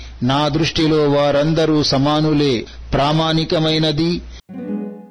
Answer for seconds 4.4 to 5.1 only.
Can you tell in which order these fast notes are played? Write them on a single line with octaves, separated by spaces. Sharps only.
F#3 C4 B3 D4 G#3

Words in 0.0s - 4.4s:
నా దృష్టిలో వారందరూ సమానులే. ప్రామాణికమైనది